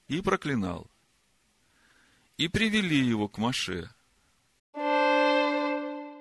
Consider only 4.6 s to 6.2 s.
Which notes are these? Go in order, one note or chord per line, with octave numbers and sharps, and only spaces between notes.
D4 C5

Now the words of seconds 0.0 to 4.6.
и проклинал. И привели его к Маше,